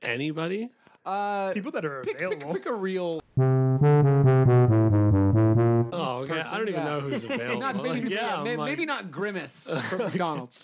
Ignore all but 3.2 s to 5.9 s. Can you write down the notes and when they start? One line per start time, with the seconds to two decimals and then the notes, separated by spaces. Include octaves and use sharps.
3.37 C3
3.81 D3
4.02 C#3
4.24 C3
4.46 B2
4.68 A2
4.90 G#2
5.11 G2
5.33 A2
5.55 A#2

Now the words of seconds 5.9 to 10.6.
Oh, okay. person, I don't even yeah. know who's available. Not maybe, Like, yeah, I'm like- maybe not Grimace from McDonald's.